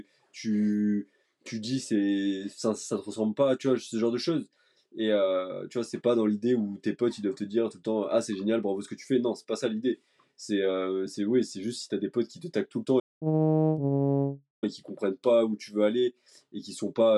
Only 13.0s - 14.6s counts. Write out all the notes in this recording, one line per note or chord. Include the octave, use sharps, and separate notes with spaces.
D#3
C#3